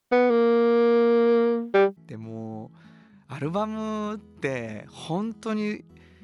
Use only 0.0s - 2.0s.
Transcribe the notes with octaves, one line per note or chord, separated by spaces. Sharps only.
B3
A#3
G3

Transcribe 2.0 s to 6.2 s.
でもアルバムって本当に